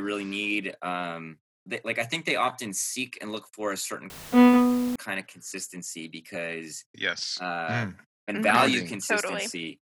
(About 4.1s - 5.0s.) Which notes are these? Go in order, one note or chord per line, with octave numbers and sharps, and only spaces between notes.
B3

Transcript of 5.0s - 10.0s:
kind of consistency because Yes. uh Mm. and Mhm. value Totally. consistency